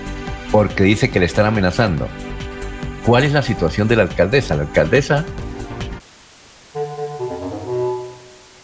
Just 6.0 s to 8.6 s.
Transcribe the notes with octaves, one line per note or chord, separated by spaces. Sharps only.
D3
D3
B2
F2
F#2
G#2
B2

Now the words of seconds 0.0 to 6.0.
porque dice que le están amenazando. ¿Cuál es la situación de la alcaldesa? La alcaldesa